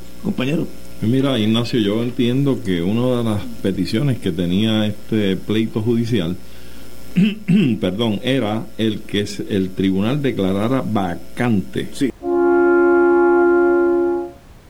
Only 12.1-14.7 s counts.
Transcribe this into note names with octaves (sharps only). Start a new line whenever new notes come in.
C#4 F4